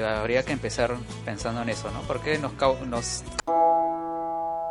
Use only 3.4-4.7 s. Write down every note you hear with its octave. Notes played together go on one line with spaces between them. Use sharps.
E3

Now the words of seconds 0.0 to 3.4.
Habría que empezar pensando en eso, ¿no? ¿Por qué nos, nos